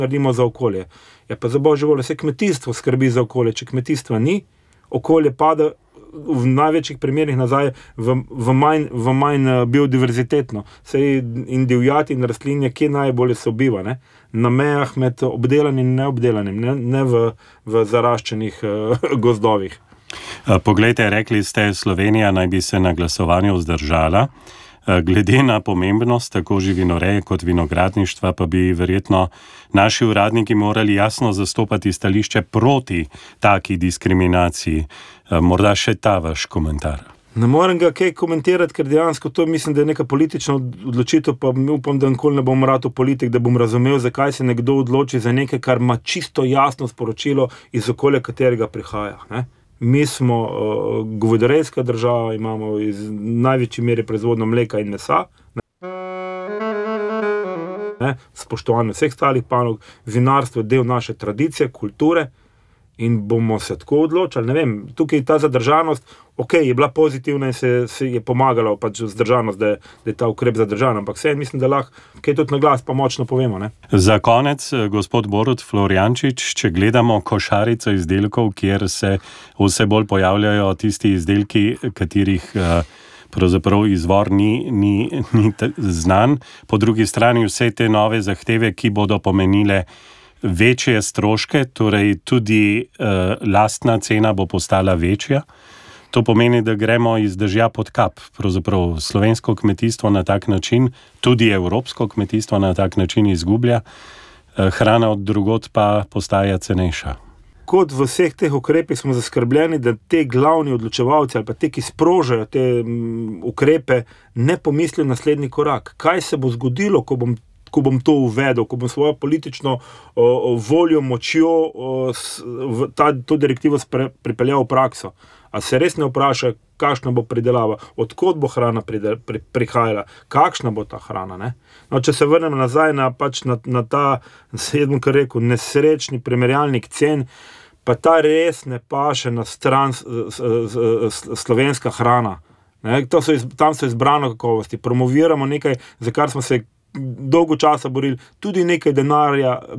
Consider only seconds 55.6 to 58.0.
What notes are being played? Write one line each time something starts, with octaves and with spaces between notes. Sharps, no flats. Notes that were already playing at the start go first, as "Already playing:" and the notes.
F#3
G#3
A3
G#3
A3
G#3
A3
G#3
F#3
E3
F#3
G#3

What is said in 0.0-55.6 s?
naredimo za okolje. Ja, pa za božjo voljo, vse kmetijstvo skrbi za okolje. Če kmetijstva ni, okolje pada v največjih primerih nazaj v, v manj, v manj eh, biodiverzitetno. Sej in divjati in rastlinje, ki najbolje sobiva. Ne? Na mejah med obdelanim in neobdelanim, ne, ne v, v zaraščenih uh, gozdovih. Eh, poglejte, rekli ste, Slovenija naj bi se na glasovanju vzdržala. Eh, glede na pomembnost tako živinoreje kot vinogradništva, pa bi verjetno naši uradniki morali jasno zastopati stališče proti taki diskriminaciji. Eh, morda še ta vaš komentar. Ne morem ga kaj komentirati, ker dejansko to mislim, da je neka politična odločitev. Pa upam, da nikoli ne bom rado politik, da bom razumel, zakaj se nekdo odloči za nekaj, kar ima čisto jasno sporočilo iz okolja, katerega prihaja. Ne? Mi smo uh, govedorejska država, imamo v največji meri proizvodno mleka in mesa,